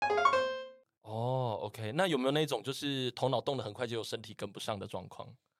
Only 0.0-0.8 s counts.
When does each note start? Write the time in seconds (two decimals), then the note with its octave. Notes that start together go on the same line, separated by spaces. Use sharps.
0.02 G#5
0.10 G#4
0.17 F5
0.25 C#6
0.33 C5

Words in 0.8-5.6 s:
哦，OK，那有没有那种就是头脑动得很快，就有身体跟不上的状况？